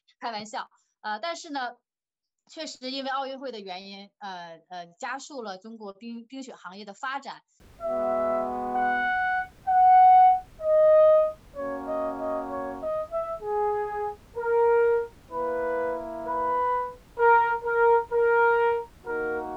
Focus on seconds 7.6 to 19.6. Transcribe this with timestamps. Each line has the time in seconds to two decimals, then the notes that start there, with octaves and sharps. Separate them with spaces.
7.79 G#3 B3 F#4 E5
8.73 F#5
9.67 F#5
10.60 D#5
11.54 A#3 C#4 F#4 C#5
11.85 D#5
12.17 D#5
12.48 C#5
12.79 D#5
13.10 E5
13.42 G#4
14.36 A#4
15.29 A#3 E4 B4
16.23 B4
17.17 A#4
17.63 A#4
18.11 A#4
19.04 A#3 D#4 F#4 A#4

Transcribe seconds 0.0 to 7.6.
开玩笑。呃，但是呢，确实因为奥运会的原因，呃呃，加速了中国冰冰雪行业的发展，